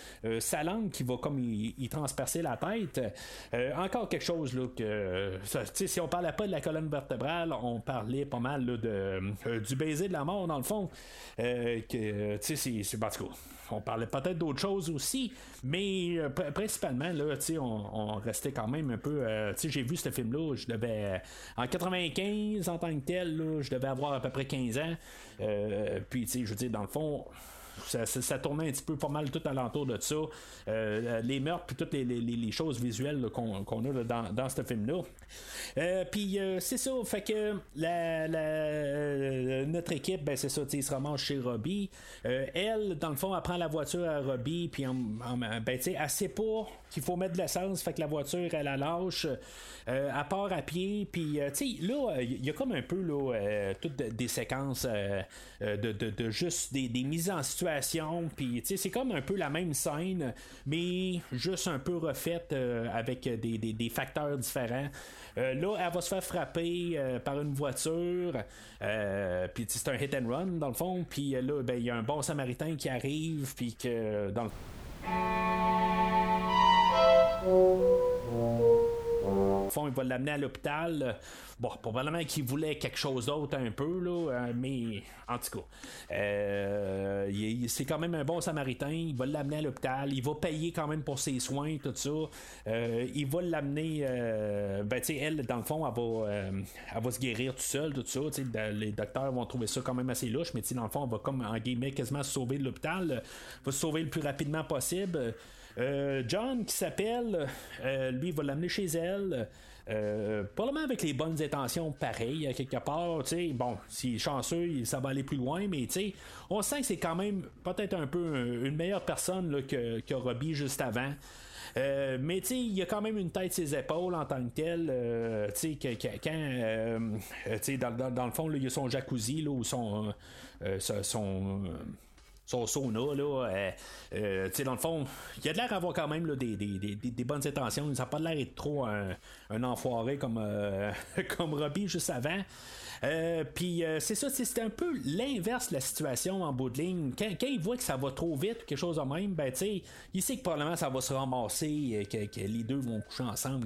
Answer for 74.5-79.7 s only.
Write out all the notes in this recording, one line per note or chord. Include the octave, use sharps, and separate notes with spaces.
F#3 A3
A#5 B5
C5 E5
F#3
B4
A#2
A#4
G2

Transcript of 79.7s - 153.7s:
fond, il va l'amener à l'hôpital. Bon, probablement qu'il voulait quelque chose d'autre un peu, là, mais en tout cas, c'est quand même un bon samaritain. Il va l'amener à l'hôpital, il va payer quand même pour ses soins, tout ça. Euh, il va l'amener. Euh, ben, tu sais, elle, dans le fond, elle va, euh, elle va se guérir tout seul, tout ça. Les docteurs vont trouver ça quand même assez louche, mais dans le fond, elle va comme, en guillemets, quasiment se sauver de l'hôpital. va se sauver le plus rapidement possible. John, qui s'appelle, lui, il va l'amener chez elle. probablement avec les bonnes intentions pareilles, quelque part. Bon, s'il est chanceux, ça va aller plus loin, mais on sent que c'est quand même peut-être un peu une meilleure personne que, que Robbie juste avant. Euh, mais tu il y a quand même une tête ses épaules en tant que tel. Euh, tu sais, quand, euh, dans, dans, le fond, il y a son jacuzzi là, ou son, son son sauna, là, euh, euh, tu sais, dans le fond, il a de l'air d'avoir quand même là, des, des, des, des, bonnes intentions. Ça n'a pas l'air d'être trop un, un enfoiré comme, euh, comme Robbie juste avant. Puis c'est ça, c'est un peu l'inverse de la situation en bout de ligne. Quand, quand, il voit que ça va trop vite quelque chose de même, ben tu sais, il sait que probablement ça va se ramasser, que, que, les deux vont coucher ensemble,